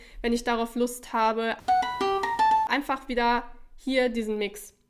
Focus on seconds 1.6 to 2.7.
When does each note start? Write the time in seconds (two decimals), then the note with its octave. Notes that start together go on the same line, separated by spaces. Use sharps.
1.68 F#5
1.82 B5
2.01 G4
2.23 A#5
2.39 A5
2.51 A5